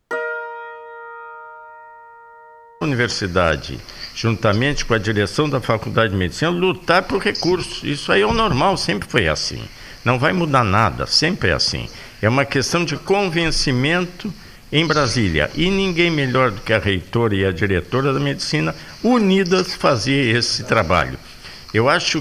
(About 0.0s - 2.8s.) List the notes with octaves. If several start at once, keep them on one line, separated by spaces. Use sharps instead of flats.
A#4 D#5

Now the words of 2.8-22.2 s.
universidade, juntamente com a direção da Faculdade de Medicina, lutar por recursos. Isso aí é o normal, sempre foi assim. Não vai mudar nada, sempre é assim. É uma questão de convencimento em Brasília. E ninguém melhor do que a reitora e a diretora da medicina unidas fazer esse trabalho. Eu acho